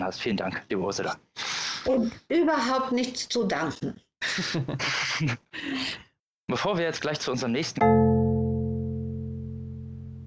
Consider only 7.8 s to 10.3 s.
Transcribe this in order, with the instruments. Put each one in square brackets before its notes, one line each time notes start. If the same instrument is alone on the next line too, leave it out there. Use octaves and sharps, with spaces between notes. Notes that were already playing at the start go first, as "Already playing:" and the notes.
[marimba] F2 C3 A3 A4 F5